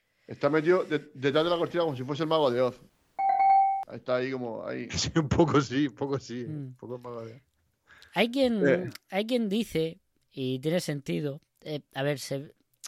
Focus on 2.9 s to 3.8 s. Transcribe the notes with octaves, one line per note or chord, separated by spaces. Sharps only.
G5
F#5
G5
G5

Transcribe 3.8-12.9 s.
Está ahí como ahí. Sí, un poco sí, un poco sí. Mm. Un poco más de- Hay quien, Eh. hay quien dice, y tiene sentido, eh, a ver, se,